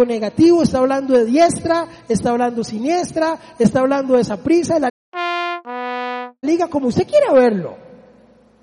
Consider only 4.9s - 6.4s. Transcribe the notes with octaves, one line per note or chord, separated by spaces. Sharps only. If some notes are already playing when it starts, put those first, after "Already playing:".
F4
B3